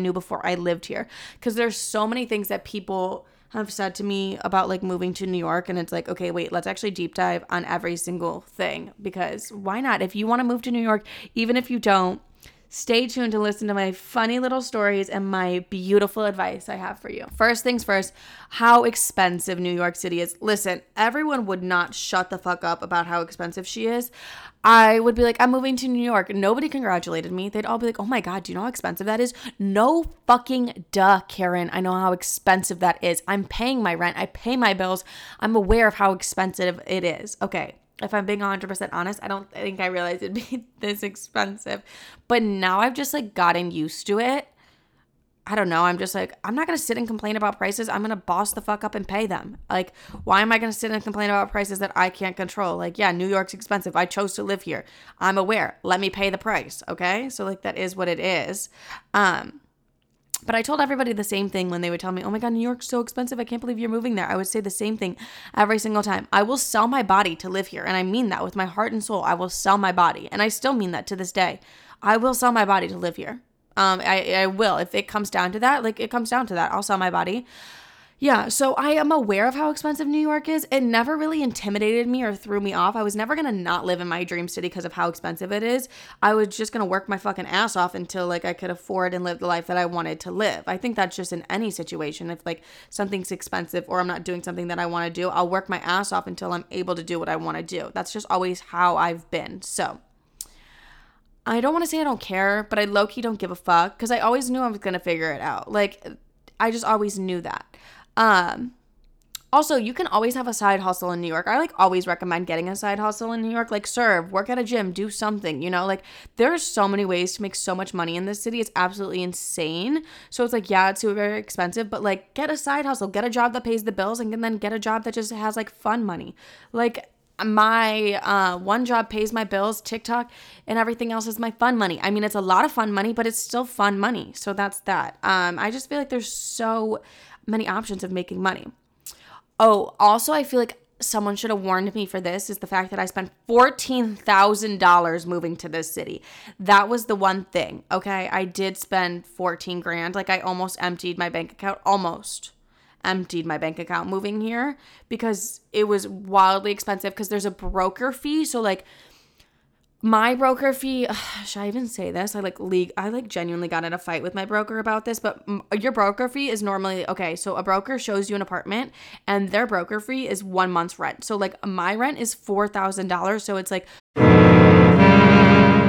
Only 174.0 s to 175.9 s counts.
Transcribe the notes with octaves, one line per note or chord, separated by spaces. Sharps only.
F2 G#2 B2 D3 D#3
F#2 A#2 C#3 G3 G#3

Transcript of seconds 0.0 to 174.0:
knew before I lived here. Because there's so many things that people have said to me about like moving to New York and it's like okay wait let's actually deep dive on every single thing because why not? If you want to move to New York even if you don't Stay tuned to listen to my funny little stories and my beautiful advice I have for you. First things first, how expensive New York City is. Listen, everyone would not shut the fuck up about how expensive she is. I would be like, I'm moving to New York. Nobody congratulated me. They'd all be like, oh my God, do you know how expensive that is? No fucking duh, Karen. I know how expensive that is. I'm paying my rent, I pay my bills. I'm aware of how expensive it is. Okay, if I'm being 100% honest, I don't think I realized it'd be this expensive. But now I've just like gotten used to it. I don't know. I'm just like, I'm not going to sit and complain about prices. I'm going to boss the fuck up and pay them. Like, why am I going to sit and complain about prices that I can't control? Like, yeah, New York's expensive. I chose to live here. I'm aware. Let me pay the price. Okay. So, like, that is what it is. Um, but I told everybody the same thing when they would tell me, oh my God, New York's so expensive. I can't believe you're moving there. I would say the same thing every single time. I will sell my body to live here. And I mean that with my heart and soul. I will sell my body. And I still mean that to this day. I will sell my body to live here. Um, I, I will. If it comes down to that, like it comes down to that, I'll sell my body. Yeah, so I am aware of how expensive New York is. It never really intimidated me or threw me off. I was never gonna not live in my dream city because of how expensive it is. I was just gonna work my fucking ass off until like I could afford and live the life that I wanted to live. I think that's just in any situation. If like something's expensive or I'm not doing something that I wanna do, I'll work my ass off until I'm able to do what I wanna do. That's just always how I've been. So I don't wanna say I don't care, but I low key don't give a fuck because I always knew I was gonna figure it out. Like, I just always knew that. Um, also, you can always have a side hustle in New York. I like always recommend getting a side hustle in New York, like serve, work at a gym, do something, you know? Like there's so many ways to make so much money in this city. It's absolutely insane. So it's like, yeah, it's super very expensive, but like get a side hustle, get a job that pays the bills and then get a job that just has like fun money. Like my uh, one job pays my bills, TikTok, and everything else is my fun money. I mean, it's a lot of fun money, but it's still fun money. So that's that. Um, I just feel like there's so many options of making money. Oh, also, I feel like someone should have warned me for this is the fact that I spent $14,000 moving to this city. That was the one thing, okay? I did spend 14 grand. Like I almost emptied my bank account, almost emptied my bank account moving here because it was wildly expensive because there's a broker fee. So like my broker fee ugh, should i even say this? I like league i like genuinely got in a fight with my broker about this but m- your broker fee is normally okay so a broker shows you an apartment and their broker fee is one month's rent. So like my rent is $4000 so it's like